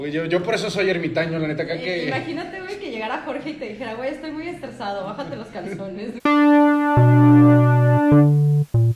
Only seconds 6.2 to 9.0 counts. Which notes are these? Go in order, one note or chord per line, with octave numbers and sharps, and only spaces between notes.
D4
B2
D3
A#2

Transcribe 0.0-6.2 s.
güey, yo, yo por eso soy ermitaño, la neta, Eh, que... Imagínate, güey, que llegara Jorge y te dijera, güey, estoy muy estresado, bájate los calzones,